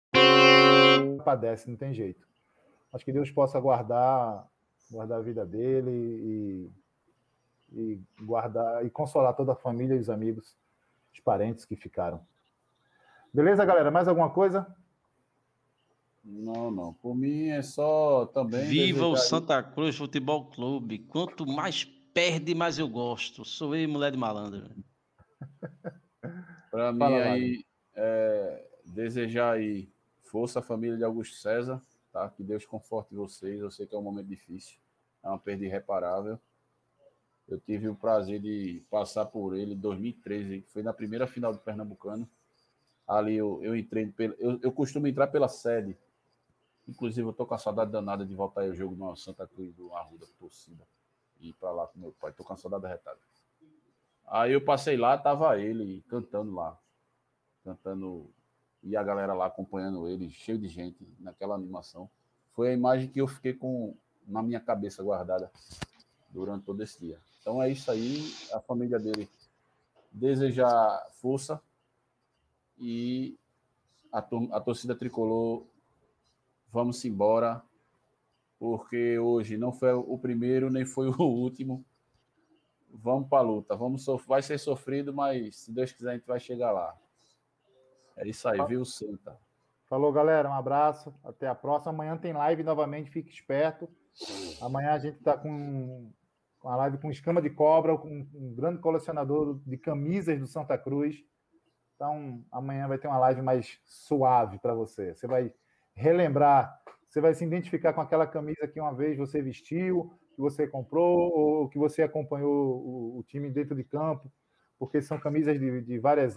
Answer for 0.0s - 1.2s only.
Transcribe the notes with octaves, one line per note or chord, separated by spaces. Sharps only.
C#3 C4 F#4 C5